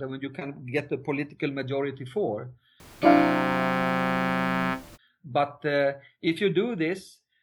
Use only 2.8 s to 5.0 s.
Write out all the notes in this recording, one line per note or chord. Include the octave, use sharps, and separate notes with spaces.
C3 F#3 D4 E4 F5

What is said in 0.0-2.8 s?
and when you can get the political majority for.